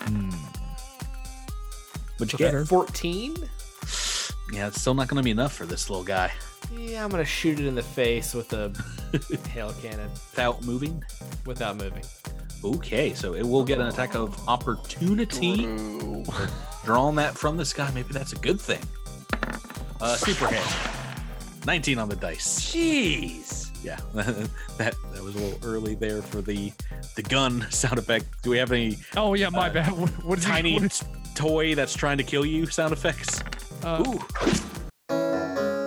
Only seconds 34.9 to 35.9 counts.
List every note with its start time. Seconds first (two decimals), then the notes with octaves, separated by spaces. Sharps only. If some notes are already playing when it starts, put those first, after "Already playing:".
35.09 E3 C#4
35.33 F#2
35.56 G#3 C#4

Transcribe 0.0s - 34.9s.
What'd you get? 14? Yeah, it's still not going to be enough for this little guy. Yeah, I'm going to shoot it in the face with a hail cannon Without moving. without moving. Okay, so it will get an attack of opportunity. Drawing that from the sky, maybe that's a good thing. Uh, super hit. 19 on the dice. Jeez. Yeah, that that was a little early there for the the gun sound effect. Do we have any "Oh yeah, my Uh, bad. What, what is he- tiny what is- toy that's trying to kill you sound effects? uh, Ooh.